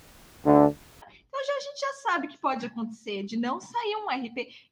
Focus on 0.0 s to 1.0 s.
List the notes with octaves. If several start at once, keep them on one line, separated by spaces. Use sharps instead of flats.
D2 D3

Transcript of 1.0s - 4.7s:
Então já, a gente já sabe que pode acontecer de não sair um RP.